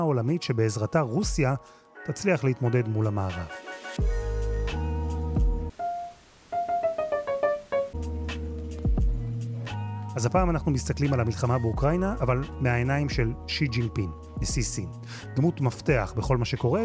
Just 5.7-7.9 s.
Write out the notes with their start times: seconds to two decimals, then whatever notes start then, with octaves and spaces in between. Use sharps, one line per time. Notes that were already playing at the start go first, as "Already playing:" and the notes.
5.79 F5
6.52 F5
6.69 F5
6.83 E5
6.98 D#5
7.12 D5
7.27 C#5
7.43 D5
7.72 C#5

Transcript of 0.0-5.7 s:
העולמית שבעזרתה רוסיה תצליח להתמודד מול המערב.